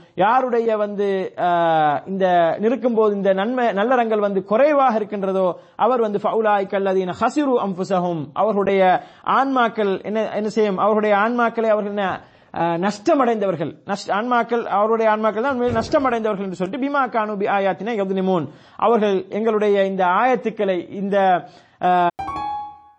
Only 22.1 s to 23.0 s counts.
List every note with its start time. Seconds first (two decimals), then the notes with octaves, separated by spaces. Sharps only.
22.19 G5
22.27 C#6
22.36 G#5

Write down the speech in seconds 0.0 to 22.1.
யாருடைய வந்து இந்த நிற்கும் போது இந்த நன்மை நல்லறங்கள் வந்து குறைவாக இருக்கின்றதோ அவர் வந்து ஃபவுலாய்கல்லதீன ஹசிரு அம்புசஹும் அவர்களுடைய ஆன்மாக்கள் என்ன என்ன செய்யும்? அவர்களுடைய ஆன்மாக்களை அவர்கள் என்ன நஷ்டமடைந்தவர்கள். ஆன்மாக்கள் அவருடைய ஆன்மாக்கள் தான் நஷ்டமடைந்தவர்கள் என்று சொல்லிட்டு பிமா கானு பி ஆயாத்தினை அவர்கள் எங்களுடைய இந்த ஆயத்துக்களை இந்த